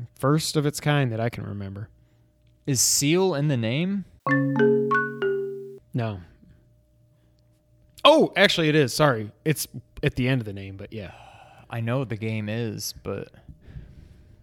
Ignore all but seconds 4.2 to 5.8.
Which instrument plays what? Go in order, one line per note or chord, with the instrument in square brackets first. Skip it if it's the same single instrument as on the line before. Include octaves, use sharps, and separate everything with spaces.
[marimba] C#3 C#4 A6
A#3 G#4
C#6 F#6
G4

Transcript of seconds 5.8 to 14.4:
No. Oh, actually, it is. Sorry, it's at the end of the name, but yeah. I know what the game is, but